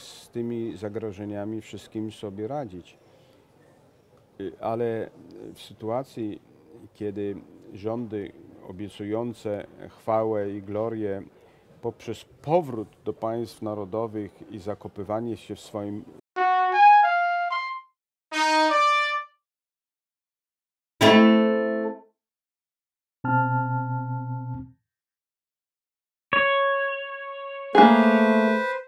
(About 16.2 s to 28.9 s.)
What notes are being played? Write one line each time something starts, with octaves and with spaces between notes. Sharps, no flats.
F#4
G#5
F5
C6
D#4
D5
A3 C4 E4
B2 C4 A5 F6
C#5
A3 A#3 G#4 B4 C5